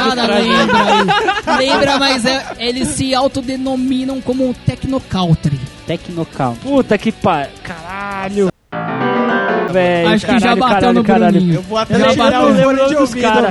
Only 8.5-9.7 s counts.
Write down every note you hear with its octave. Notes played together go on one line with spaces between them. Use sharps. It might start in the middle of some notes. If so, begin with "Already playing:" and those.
A1
C3 A3
G3 B3 G4 B4 F#5
A#3 B3 G4 D#5
G3 C5 F5 F#6
F#3 G#3 A3 F4 E5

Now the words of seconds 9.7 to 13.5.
velho. Acho que já bateu caralho, no caralho. Bruninho. Eu vou até Já tirar o fone de ouvido, cara.